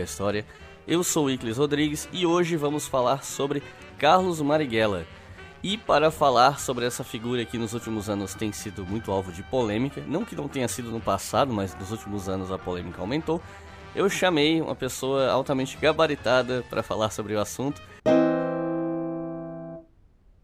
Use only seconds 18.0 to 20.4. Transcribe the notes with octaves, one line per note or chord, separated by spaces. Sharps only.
E3 C4 D#5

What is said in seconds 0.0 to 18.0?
História. Eu sou Iclis Rodrigues e hoje vamos falar sobre Carlos Marighella. E para falar sobre essa figura que nos últimos anos tem sido muito alvo de polêmica, não que não tenha sido no passado, mas nos últimos anos a polêmica aumentou, eu chamei uma pessoa altamente gabaritada para falar sobre o assunto.